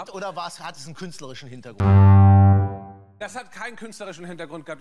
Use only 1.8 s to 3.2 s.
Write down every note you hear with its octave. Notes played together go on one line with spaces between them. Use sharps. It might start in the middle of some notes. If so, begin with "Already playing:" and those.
Already playing: G2